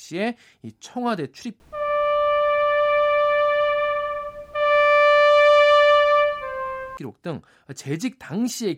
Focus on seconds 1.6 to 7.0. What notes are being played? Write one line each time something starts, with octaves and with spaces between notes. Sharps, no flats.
D5
D5
C5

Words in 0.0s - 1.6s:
시에 이 청와대 출입